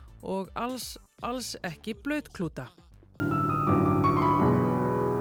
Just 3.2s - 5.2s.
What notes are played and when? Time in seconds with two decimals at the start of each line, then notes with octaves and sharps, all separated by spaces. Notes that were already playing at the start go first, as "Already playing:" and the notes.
Already playing: A1 G2 D3 F#3 F6
3.31 E6
3.49 D#6
3.67 A1 G2 D3 F#3 D6
3.86 D6
4.04 C#6
4.17 C6
4.22 B5
4.39 E2 B2 F#3